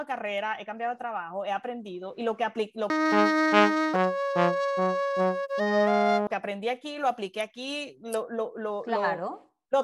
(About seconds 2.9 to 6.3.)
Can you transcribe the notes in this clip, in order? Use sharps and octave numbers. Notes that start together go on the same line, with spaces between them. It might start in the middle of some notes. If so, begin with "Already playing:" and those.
Already playing: D#4
G#3
G#3
F#3 C#5
F3
F#3
F#3
C#5
G#3 D#5
F5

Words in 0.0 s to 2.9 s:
carrera, he cambiado de trabajo, he aprendido y lo que, apli- lo